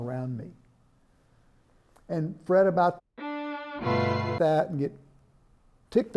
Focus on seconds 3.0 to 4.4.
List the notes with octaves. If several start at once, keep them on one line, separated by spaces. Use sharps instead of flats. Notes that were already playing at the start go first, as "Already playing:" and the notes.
D4
G1 B2 A3 F4 B4 C7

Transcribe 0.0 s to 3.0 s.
around me and fret about